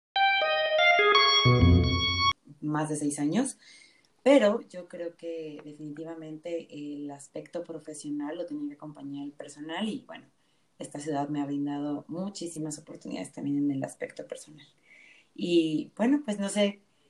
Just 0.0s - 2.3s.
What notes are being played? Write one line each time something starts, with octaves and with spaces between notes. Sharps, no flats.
G5
D#5
F5
G#4
C#6
B2
F2
C#6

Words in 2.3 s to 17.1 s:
más de seis años. Pero yo creo que definitivamente el aspecto profesional lo tenía que acompañar el personal y bueno, esta ciudad me ha brindado muchísimas oportunidades también en el aspecto personal. Y bueno, pues no sé,